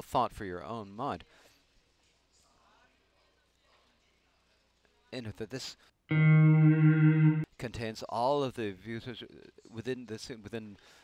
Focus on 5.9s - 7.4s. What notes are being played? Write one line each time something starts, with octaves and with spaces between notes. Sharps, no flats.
D#3